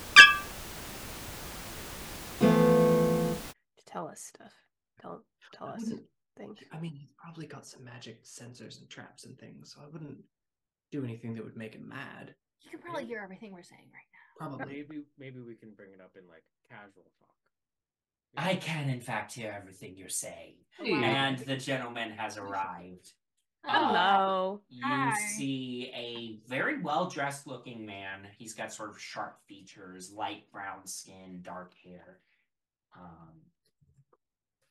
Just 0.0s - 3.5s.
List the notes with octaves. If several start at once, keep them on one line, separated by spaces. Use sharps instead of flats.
D6 G6 G#6 E7
E3 F3 A3 B3 F4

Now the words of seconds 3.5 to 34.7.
to tell us stuff. Tell tell I us wouldn't- things. I mean, he's probably got some magic sensors and traps and things, so I wouldn't do anything that would make him mad. You can probably hear everything we're saying right now. Probably. Maybe maybe we can bring it up in like casual talk. I can, in fact, hear everything you're saying. Hey. And the gentleman has arrived. Hello. You Hi. see a very well dressed looking man. He's got sort of sharp features, light brown skin, dark hair. Um,